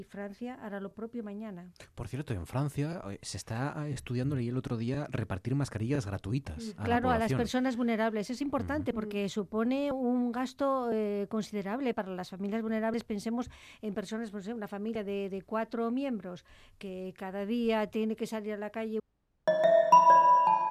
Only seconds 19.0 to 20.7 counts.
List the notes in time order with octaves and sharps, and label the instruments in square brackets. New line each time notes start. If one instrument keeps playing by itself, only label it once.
[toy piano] D#5
E5
B5
D5
A5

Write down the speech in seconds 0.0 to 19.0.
Francia hará lo propio mañana. Por cierto, en Francia eh, se está estudiando, el otro día, repartir mascarillas gratuitas. A claro, la a las personas vulnerables. Es importante porque supone un gasto eh, considerable para las familias vulnerables. Pensemos en personas, por ejemplo, una familia de, de, cuatro miembros que cada día tiene que salir a la calle,